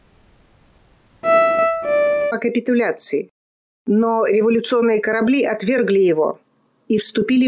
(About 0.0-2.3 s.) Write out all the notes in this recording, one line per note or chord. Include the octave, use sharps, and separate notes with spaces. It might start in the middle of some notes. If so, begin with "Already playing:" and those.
E5
D5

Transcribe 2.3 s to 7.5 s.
о капитуляции, но революционные корабли отвергли его и вступили